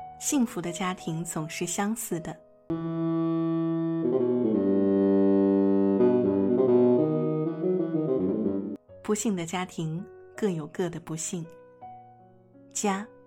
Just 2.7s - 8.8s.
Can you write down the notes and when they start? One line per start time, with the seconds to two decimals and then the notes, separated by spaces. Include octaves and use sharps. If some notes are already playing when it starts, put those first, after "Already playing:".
Already playing: E3
4.04 B2
4.11 C3
4.19 B2
4.44 A2
4.54 G2
5.99 B2
6.23 G2
6.49 B2
6.57 C3
6.67 B2
6.98 D#3
7.45 E3
7.63 F#3
7.79 E3
7.94 D#3
8.07 C3
8.19 F#2
8.27 G2
8.32 A2
8.44 G2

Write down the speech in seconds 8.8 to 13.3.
不幸的家庭各有各的不幸。家